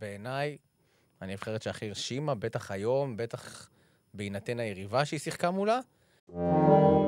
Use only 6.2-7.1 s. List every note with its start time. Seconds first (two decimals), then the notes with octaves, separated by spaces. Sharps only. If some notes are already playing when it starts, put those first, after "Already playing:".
6.30 F2
6.48 D#3
6.64 G3
6.81 F2